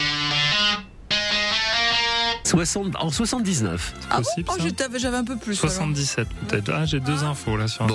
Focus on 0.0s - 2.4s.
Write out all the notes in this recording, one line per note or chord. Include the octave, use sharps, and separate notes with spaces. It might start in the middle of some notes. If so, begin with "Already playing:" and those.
Already playing: D3
D3
G#3
G#3
G#3
A3
A#3
A#3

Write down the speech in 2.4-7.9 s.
60, en 79. Ah bon Oh, j'avais un peu plus. alors. 77 peut-être. Ah, j'ai deux infos là sur Bon.